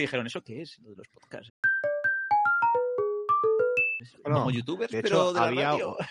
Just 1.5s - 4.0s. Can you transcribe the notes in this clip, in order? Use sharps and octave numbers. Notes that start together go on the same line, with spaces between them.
G6
D5
G6
G#5
F6
A#5
B4
G#4
D6
A4
B4
E7